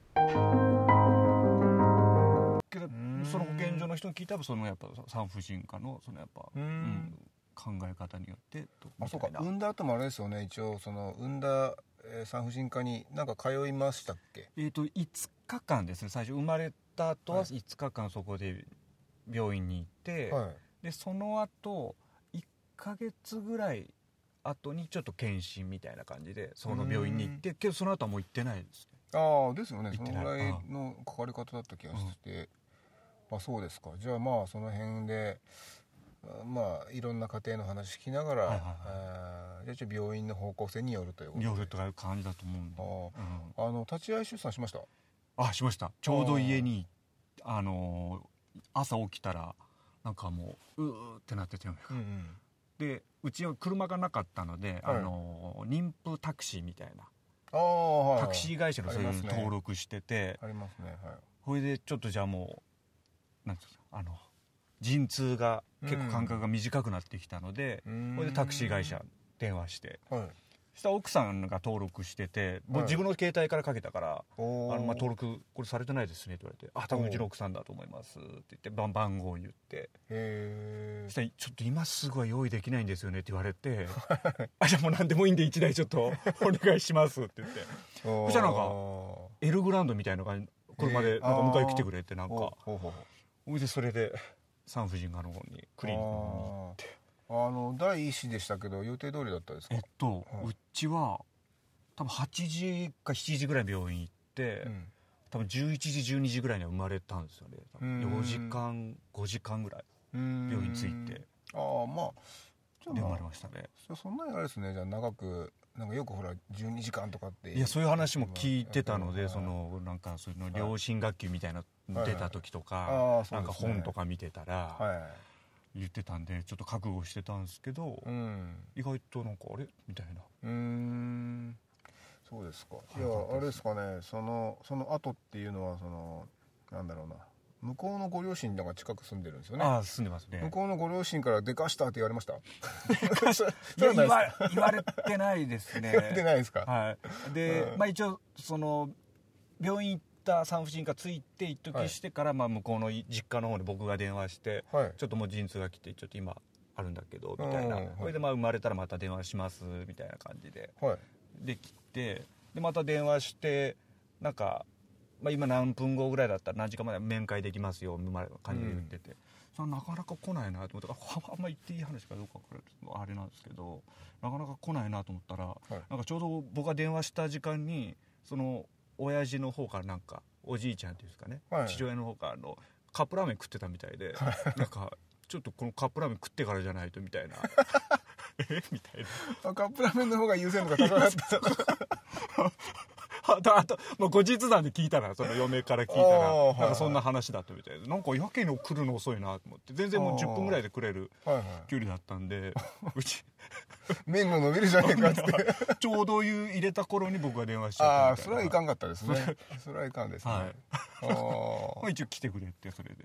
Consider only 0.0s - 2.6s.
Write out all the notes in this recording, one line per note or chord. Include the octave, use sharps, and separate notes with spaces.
D#3 G5
G#2
C4
C4
G#2 B5
C4
G#2
G3
G3
G#2
G#2
D#3
G#2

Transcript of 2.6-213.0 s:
けどん。その保健所の人に聞いたらそのやっぱ産婦人科のそのやっぱ、うん。うん考え方によってとあそうか。産んだ後もあれですよね。一応その産んだえー産婦人科になんか通いましたっけ？えー、と5日間ですね。最初生まれた後ははい。5日間そこで 病院に行って、はい。でその後1 ヶ月ぐらい後にちょっと検診みたいな感じでその病院に行ってけどその後はもう行ってないですね。ああですよね。行ってない。そのぐらいのかかり方だった気がして、あそうですか。じゃあまあその辺であまあいろんな家庭の話聞きながら、はいはいじゃあ病院の方向性によるということで。夜とかいう感じだと思うんで、うん。ああの立ち会い出産しました？あしました。ちょうど家にあのー朝起きたらなんかもううーってなってて。うんうんでうちは車がなかったので、はい。あのー妊婦タクシーみたいな。タクシー会社のそういう登録してて、ありますねはい。これでちょっとじゃあもうなんていうんですかあの陣痛が結構間隔が短くなってきたので、うん。これでタクシー会社電話してはい。そしたら奥さんが登録してて、もうはい。自分の携帯からかけたから「あのまあ、登録これされてないですね」って言われて「あ多分うちの奥さんだと思います」って言って番番号を言って。へしたら「ちょっと今すぐは用意できないんですよね」って言われて「あじゃあもう何でもいいんで1台ちょっと お願いします」って言って。そしたらなんかエルグランドみたいな感じ車でなんか迎え来てくれてなんか。それで産婦人科の方にクリニックに行ってあの第一子でしたけど予定通りだったですか？えっと、はいうちは 多分8時か7時ぐらい病院行って、うん。多分11時12時ぐらいには生まれたんですよね。多分うん。4時間5時間ぐらい病病院着いて。ああまあじゃあで生ままあれましたね。そそんなにあれですね。じゃあ長くなんかよくほら12時間とかっていやそういう話も聞いてたので、はいそのなんかその両親学級みたいなの出た時とか、なんか本とか見てたらは 言ってたんでちょっと覚悟してたんですけど、いうん。意外となんかあれ？みたいな。うーん。そうですか。いやあれですかね。そのその後っていうのはそのなんだろうな。向こうのご両親が近く住んでるんですよね。ああ住んでますね。向こうのご両親から「でかした」って言われました？言わ言われてないですね。言われてないですか？はい。で、うん。まあ一応その病院行った産婦人科着いて一時してから、まあ向こうの実家の方に僕が電話して、はい。ちょっともう陣痛が来てちょっと今あるんだけどみたいな、それでまあ生まれたらまた電話しますみたいな感じではい。できてでまた電話してなんか、まあ、今何分後ぐらいだったら何時間まで面会できますよみたいな感じで言ってて、それなかなか来ないなと思ってああんま言っていい話かどうかこれあれなんですけどなかなか来ないなと思ったら、い。なんかちょうど僕が電話した時間にその親父の方からなんかおじいちゃんっていうんですかね、はい。父親の方からあのカップラーメン食ってたみたいで、なんかちょっとこのカップラーメン食ってからじゃないとみたいな。え？みたいな。あカップラーメンの方が優先度が高かったあとあと、まあ、後日談で聞いたらその嫁から聞いたら。はいなんかそんな話だったみたいでなんかやけに来るの遅いなと思って。全然もうあー。10分ぐらいで来れるはいはい。距離だったんでうち麺が伸びるじゃねえかっつって。ちょうど湯入れた頃に僕が電話しちあゃったみたいな。あそれはいかんかったですね。それはいかんですね、はい。あまあ一応来てくれってそれで。